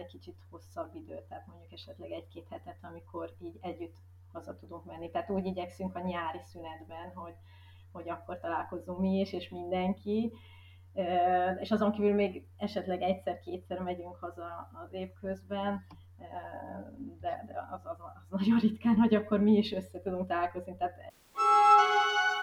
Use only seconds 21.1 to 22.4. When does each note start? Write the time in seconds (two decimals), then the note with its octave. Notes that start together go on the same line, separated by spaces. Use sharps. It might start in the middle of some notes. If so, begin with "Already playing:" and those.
21.38 G#4 C#6 E6
21.78 F#5